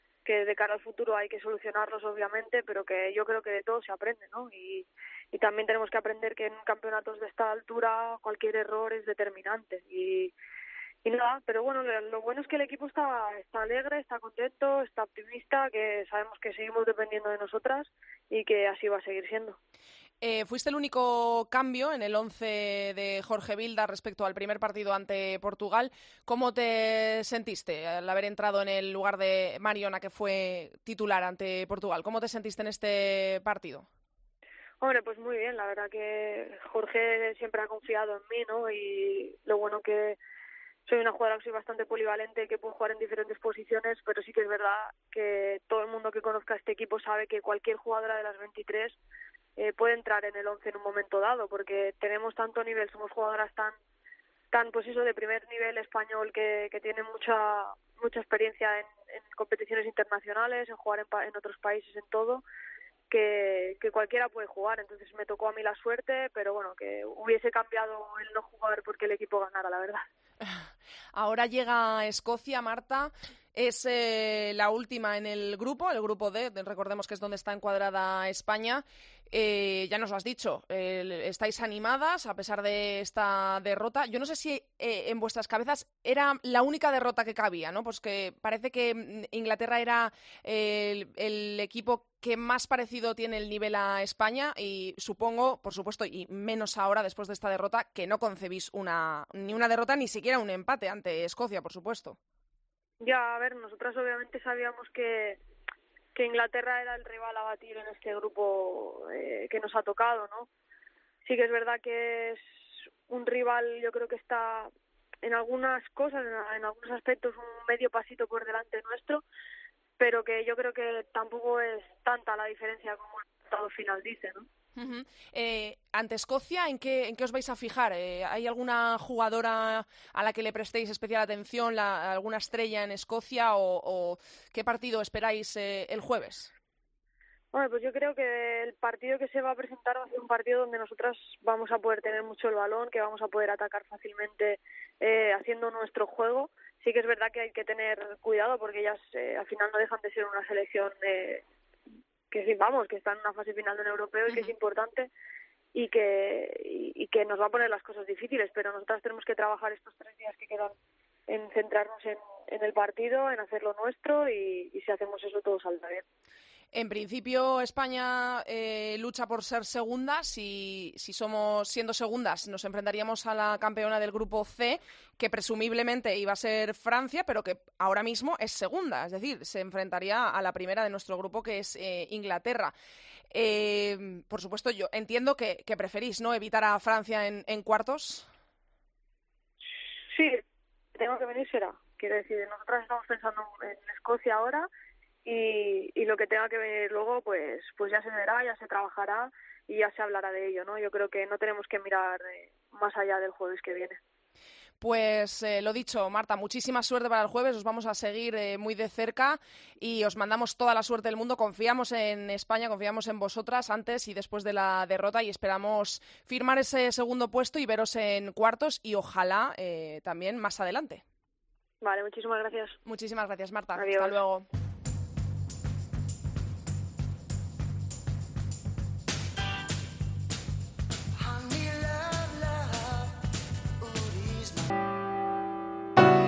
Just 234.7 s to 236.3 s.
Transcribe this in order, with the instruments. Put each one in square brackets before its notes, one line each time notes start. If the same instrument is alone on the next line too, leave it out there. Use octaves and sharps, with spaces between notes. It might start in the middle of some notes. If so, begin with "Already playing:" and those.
Already playing: [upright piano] A2 G3 C#4 [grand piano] G4
[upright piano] C#3 G3 B3 E4 [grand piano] F#4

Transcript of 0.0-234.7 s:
que de cara al futuro hay que solucionarlos, obviamente, pero que yo creo que de todo se aprende, ¿no? Y, y también tenemos que aprender que en campeonatos de esta altura cualquier error es determinante y, nada, pero bueno, lo bueno es que el equipo está, está alegre, está contento, está optimista, que sabemos que seguimos dependiendo de nosotras y que así va a seguir siendo. Eh, fuiste el único cambio en el once de Jorge Vilda respecto al primer partido ante Portugal. ¿Cómo te sentiste al haber entrado en el lugar de Mariona, que fue titular ante Portugal? ¿Cómo te sentiste en este partido? Hombre, pues muy bien, la verdad que Jorge siempre ha confiado en mí, ¿no? Y lo bueno que soy una jugadora que soy bastante polivalente, que puedo jugar en diferentes posiciones, pero sí que es verdad que todo el mundo que conozca este equipo sabe que cualquier jugadora de las 23 eh, puede entrar en el 11 en un momento dado, porque tenemos tanto nivel, somos jugadoras tan, tan pues eso, de primer nivel español que, que tienen mucha, mucha experiencia en, en competiciones internacionales, en jugar en, en otros países, en todo, que, cualquiera puede jugar. Entonces me tocó a mí la suerte, pero bueno, que hubiese cambiado el no jugar porque el equipo ganara, la verdad. Ahora llega Escocia, Marta. Es eh, la última en el grupo, el grupo D, recordemos que es donde está encuadrada España. Eh, ya nos lo has dicho, estáis animadas a pesar de esta derrota. Yo no sé si eh, en vuestras cabezas era la única derrota que cabía, ¿no? Pues que parece que mm, Inglaterra era el, el equipo que más parecido tiene el nivel a España y supongo, por supuesto, y menos ahora después de esta derrota, que no concebís una, ni una derrota ni siquiera un empate ante Escocia, por supuesto. Ya, a ver, nosotras obviamente sabíamos que, que Inglaterra era el rival a batir en este grupo eh, que nos ha tocado, ¿no? Sí que es verdad que es un rival, yo creo que está en algunas cosas, en, algunos aspectos, un medio pasito por delante nuestro, pero que yo creo que tampoco es tanta la diferencia como el resultado final dice, ¿no? Eh, ante Escocia, ¿en qué, ¿en qué os vais a fijar? Eh, ¿Hay alguna jugadora a la que le prestéis especial atención, la, alguna estrella en Escocia o, qué partido esperáis eh, el jueves? Bueno, pues yo creo que el partido que se va a presentar va a ser un partido donde nosotras vamos a poder tener mucho el balón, que vamos a poder atacar fácilmente eh, haciendo nuestro juego. Sí que es verdad que hay que tener cuidado porque ellas al final no dejan de ser una selección que vamos, que está en una fase final de un europeo y que es importante y que, y, que nos va a poner las cosas difíciles, pero nosotras tenemos que trabajar estos tres días que quedan en centrarnos en, en el partido, en hacer lo nuestro y, y si hacemos eso todo saldrá bien. En principio, España eh, lucha por ser segunda. Si, si somos siendo segundas, nos enfrentaríamos a la campeona del grupo C, que presumiblemente iba a ser Francia, pero que ahora mismo es segunda. Es decir, se enfrentaría a la primera de nuestro grupo, que es eh, Inglaterra. Eh, por supuesto, yo entiendo que, preferís no evitar a Francia en, en cuartos. Sí, tengo que venir será. Quiero decir, nosotros estamos pensando en Escocia ahora y, y lo que tenga que venir luego pues pues ya se verá ya se trabajará y ya se hablará de ello no yo creo que no tenemos que mirar eh, más allá del jueves que viene pues eh, lo dicho, Marta, muchísima suerte para el jueves. Os vamos a seguir eh, muy de cerca y os mandamos toda la suerte del mundo. Confiamos en España, confiamos en vosotras antes y después de la derrota y esperamos firmar ese segundo puesto y veros en cuartos y ojalá también más adelante. Vale, muchísimas gracias. Muchísimas gracias, Marta. Hasta luego.